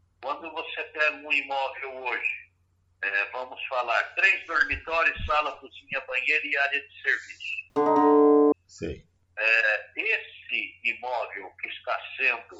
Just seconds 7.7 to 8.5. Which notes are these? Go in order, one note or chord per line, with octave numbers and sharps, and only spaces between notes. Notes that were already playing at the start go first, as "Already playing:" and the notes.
D3
D#4
D3